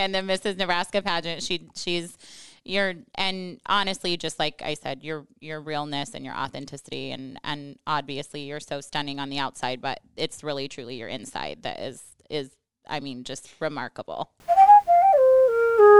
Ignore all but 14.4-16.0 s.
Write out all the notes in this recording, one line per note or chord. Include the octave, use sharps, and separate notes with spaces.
F5
G5
G#5
F5
G5
D5
C5
A#4
G#4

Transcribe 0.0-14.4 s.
and the Mrs. Nebraska pageant. She she's your and honestly, just like I said, your your realness and your authenticity and and obviously you're so stunning on the outside, but it's really truly your inside that is is I mean just remarkable.